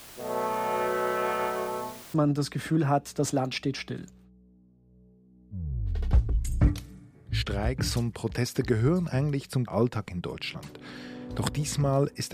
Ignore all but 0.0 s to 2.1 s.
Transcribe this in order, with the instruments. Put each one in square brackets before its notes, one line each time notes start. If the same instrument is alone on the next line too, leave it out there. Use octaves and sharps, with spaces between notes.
[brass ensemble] B2 F#3 A3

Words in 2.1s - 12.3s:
man das Gefühl hat, das Land steht still. Streiks und Proteste gehören eigentlich zum Alltag in Deutschland. Doch diesmal ist